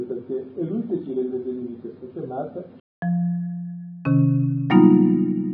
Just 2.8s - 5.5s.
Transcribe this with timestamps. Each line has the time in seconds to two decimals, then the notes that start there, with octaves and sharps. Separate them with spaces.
3.02 F3
4.05 C3 D#3 C#4
4.70 F#3 G3 A#3 B3 D#4 F4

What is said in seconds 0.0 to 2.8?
perché è Lui che ci rende bene di questa chiamata,